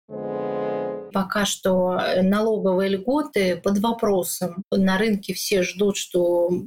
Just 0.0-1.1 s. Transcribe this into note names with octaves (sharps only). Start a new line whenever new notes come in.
F2 D3 G#3 B3 C5